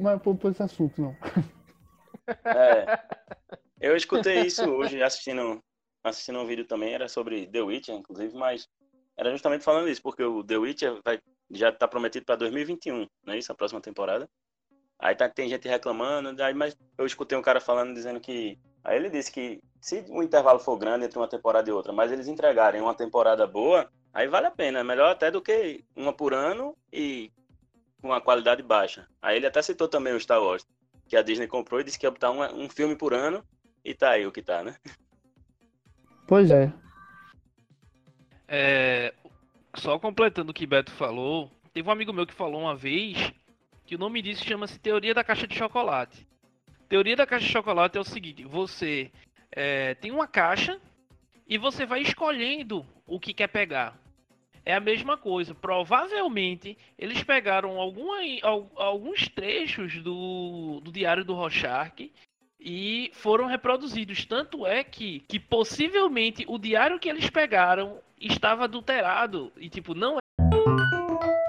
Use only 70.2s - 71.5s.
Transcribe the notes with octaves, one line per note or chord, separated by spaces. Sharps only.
E2
A4
C3
F#6
F4
E4
E5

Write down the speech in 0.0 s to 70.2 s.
Mas por esse assunto, não. É, eu escutei isso hoje assistindo assistindo um vídeo também, era sobre The Witcher, inclusive, mas era justamente falando isso, porque o The Witcher vai, já está prometido para 2021, não é isso? A próxima temporada. Aí tá, tem gente reclamando, aí, mas eu escutei um cara falando, dizendo que. Aí ele disse que se o intervalo for grande entre uma temporada e outra, mas eles entregarem uma temporada boa, aí vale a pena. É melhor até do que uma por ano e com uma qualidade baixa. Aí ele até citou também o Star Wars, que a Disney comprou e disse que ia botar um, um filme por ano, e tá aí o que tá, né? Pois é. É, só completando o que Beto falou, teve um amigo meu que falou uma vez que o nome disso chama-se Teoria da Caixa de Chocolate. Teoria da Caixa de Chocolate é o seguinte: você é, tem uma caixa e você vai escolhendo o que quer pegar. É a mesma coisa. Provavelmente eles pegaram alguma, alguns trechos do, do Diário do Rorschach e foram reproduzidos. Tanto é que, que possivelmente o diário que eles pegaram estava adulterado e tipo não